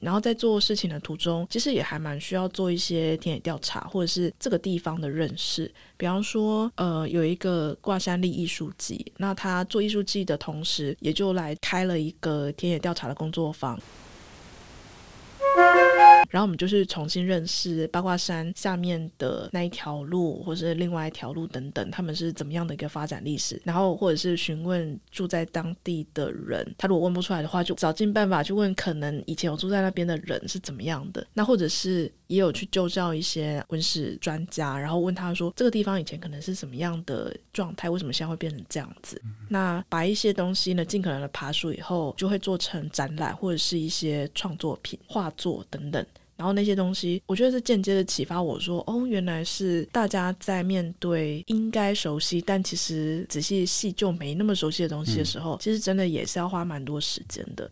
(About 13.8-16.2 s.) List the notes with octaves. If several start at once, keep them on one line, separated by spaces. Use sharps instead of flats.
C#5
F4
C5
G#5